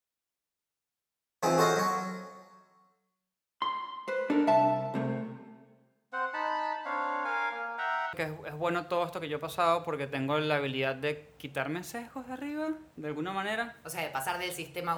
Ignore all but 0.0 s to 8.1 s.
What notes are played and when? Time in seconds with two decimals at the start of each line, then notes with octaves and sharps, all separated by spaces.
1.43 E3 F3 C4 D#4 G#4
1.58 F#4 A4 C5 C#5 D#5 F5
1.76 F#3 C#5
3.62 C6
4.08 B4 C5
4.30 D4 A4 A#4
4.47 C2 E5 A5
4.94 C2 C3 A3
6.13 C4 C5 F#5
6.34 D#4 A5 B5
6.85 C4 D4 C#5 F5
7.25 A#4 F5 G#5
7.52 A#3
7.78 E5 F#5 G5 A#5